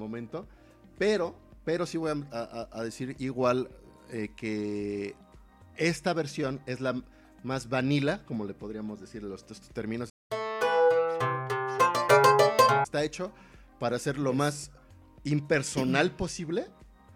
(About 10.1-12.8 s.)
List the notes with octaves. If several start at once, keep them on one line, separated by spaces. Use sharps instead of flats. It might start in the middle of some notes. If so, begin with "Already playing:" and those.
A3
E3 B4
E3
C3
C3
F3 C5
D5
C#3 D5
C5
A3 D5
C5
C#3